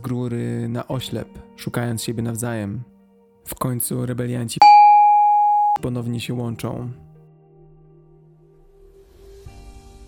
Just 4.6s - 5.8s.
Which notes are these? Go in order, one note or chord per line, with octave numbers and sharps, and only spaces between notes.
G#5